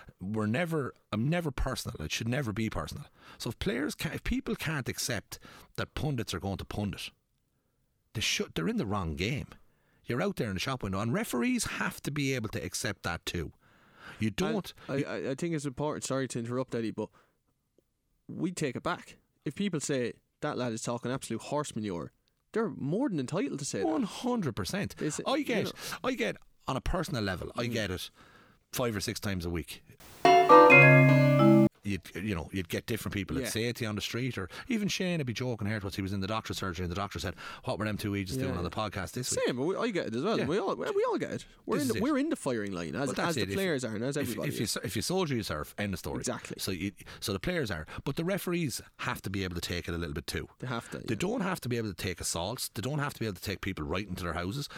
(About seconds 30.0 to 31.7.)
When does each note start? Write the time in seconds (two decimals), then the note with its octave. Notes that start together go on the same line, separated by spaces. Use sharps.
30.25 F#4 A4 F5
30.49 D4 D#4 F4 B4 A5 D6
30.70 C#3 C4 F4 C#5 C7 D#7
30.82 D#5 G#6
31.09 D4
31.39 G#3 E4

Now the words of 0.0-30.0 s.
we're never, I'm never personal. It should never be personal. So if players, can, if people can't accept that pundits are going to pundit, they should, they're in the wrong game. You're out there in the shop window, and referees have to be able to accept that too. You don't. I, I, I think it's important. Sorry to interrupt, Eddie, but we take it back. If people say that lad is talking absolute horse manure, they're more than entitled to say that. One hundred percent. I you get, know- I get on a personal level, Mm. I get it five or six times a week